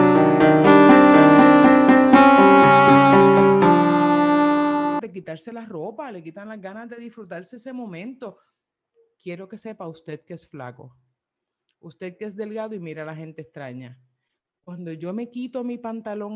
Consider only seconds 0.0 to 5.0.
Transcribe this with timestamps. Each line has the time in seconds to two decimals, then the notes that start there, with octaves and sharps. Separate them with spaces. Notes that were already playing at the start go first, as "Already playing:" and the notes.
Already playing: C3 F#3 D4
0.15 D#3
0.40 D#3
0.64 G3 D4
0.89 C4
1.14 D#3
1.39 C4
1.64 C4
1.89 C4
2.13 C4 C#4
2.38 G3
2.62 C#3
2.88 C#3
3.13 G3
3.37 G3
3.62 F3 D4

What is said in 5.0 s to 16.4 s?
de quitarse la ropa, le quitan las ganas de disfrutarse ese momento. Quiero que sepa usted que es flaco, usted que es delgado y mira a la gente extraña. Cuando yo me quito mi pantalón